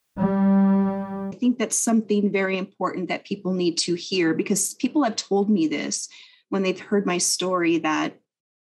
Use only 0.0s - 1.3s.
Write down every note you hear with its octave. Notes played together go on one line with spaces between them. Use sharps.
G3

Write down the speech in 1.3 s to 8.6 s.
think that's something very important that people need to hear because people have told me this when they've heard my story that,